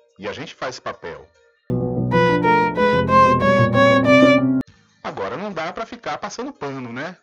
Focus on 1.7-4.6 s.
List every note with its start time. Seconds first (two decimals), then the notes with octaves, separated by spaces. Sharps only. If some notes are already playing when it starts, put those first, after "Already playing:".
Already playing: B1 B2 F3
1.80 B2
1.97 B1
2.12 F3 B4
2.29 D4
2.44 A3 A#4
2.61 A3
2.77 G#3 B4
2.93 F1
3.09 G#3 C5
3.25 B2
3.42 G3 C#5
3.58 A#2
3.74 C4 C#5
3.90 C4
4.06 C3 D5
4.22 C#4
4.38 C3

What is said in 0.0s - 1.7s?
E a gente faz esse papel.